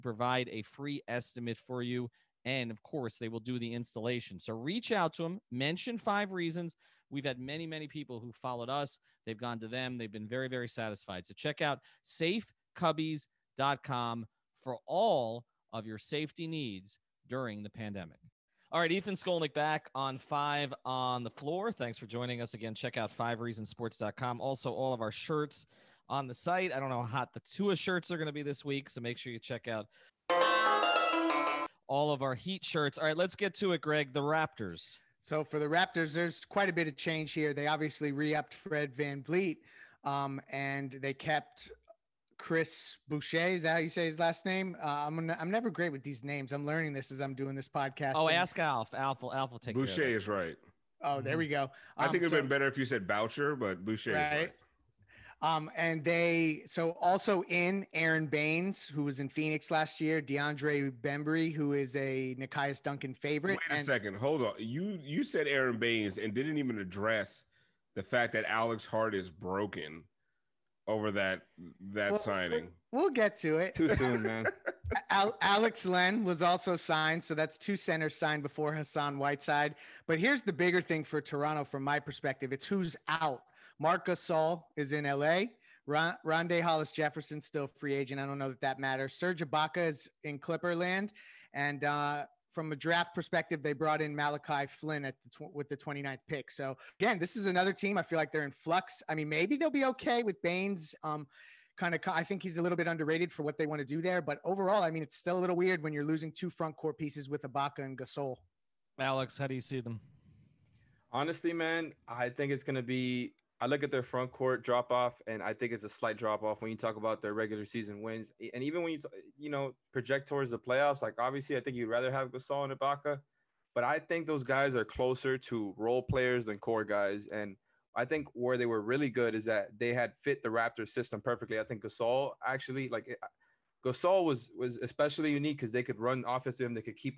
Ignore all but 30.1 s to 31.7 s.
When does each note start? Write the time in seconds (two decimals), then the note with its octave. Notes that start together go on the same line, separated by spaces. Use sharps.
30.30 F3
30.41 A3
30.66 G#4
30.83 F5
30.96 E5
31.13 E4
31.30 D3
31.47 D3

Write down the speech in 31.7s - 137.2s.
all of our Heat shirts. All right, let's get to it, Greg. The Raptors. So for the Raptors, there's quite a bit of change here. They obviously re-upped Fred VanVleet, um, and they kept Chris Boucher. Is that how you say his last name? Uh, I'm I'm never great with these names. I'm learning this as I'm doing this podcast. Oh, thing. ask Alf. Alf will, Alf will take care of Boucher it. is right. Oh, there we go. I Um, think it'd so- been better if you said Boucher, but Boucher is Right. Right. Um, and they so also in Aron Baynes, who was in Phoenix last year, DeAndre Bembry, who is a Nekias Duncan favorite. Wait a and- second. Hold on. You you said Aron Baynes and didn't even address the fact that Alex Hart is broken over that that Well, signing. We'll get to it. Too soon, man. Al- Alex Len was also signed, so that's two centers signed before Hassan Whiteside. But here's the bigger thing for Toronto, from my perspective: it's who's out. Marc Gasol is in LA. Ron- Rondae Hollis Jefferson still free agent. I don't know that that matters. Serge Ibaka is in Clipperland, and uh, from a draft perspective, they brought in Malachi Flynn at the tw- with the 29th pick. So again, this is another team. I feel like they're in flux. I mean, maybe they'll be okay with Baynes. Um, kind of, I think he's a little bit underrated for what they want to do there. But overall, I mean, it's still a little weird when you're losing two front court pieces with Ibaka and Gasol. Alex, how do you see them? Honestly, man, I think it's gonna be. I look at their front court drop off, and I think it's a slight drop off when you talk about their regular season wins, and even when you you know project towards the playoffs. Like obviously, I think you'd rather have Gasol and Ibaka, but I think those guys are closer to role players than core guys, and I think where they were really good is that they had fit the Raptors system perfectly. I think Gasol actually like Gasol was was especially unique because they could run offense to him, they could keep